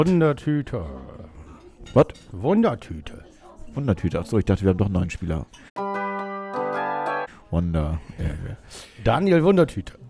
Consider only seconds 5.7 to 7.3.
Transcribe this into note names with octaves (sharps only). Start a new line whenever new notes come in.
G3 B5
G4 B4
B5
D3 B3
G4 F5 G#5 A5
C#5 E5 G5 G#5